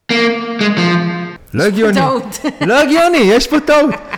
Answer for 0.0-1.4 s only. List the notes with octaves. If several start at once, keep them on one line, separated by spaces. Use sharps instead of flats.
A#3
G#3
F3